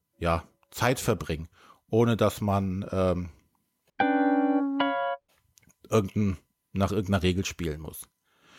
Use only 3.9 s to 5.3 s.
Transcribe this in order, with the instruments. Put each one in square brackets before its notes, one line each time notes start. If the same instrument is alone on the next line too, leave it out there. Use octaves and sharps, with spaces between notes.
[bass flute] C#4 [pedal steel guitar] D4 B4 G5
[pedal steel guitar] C#5 F5 B5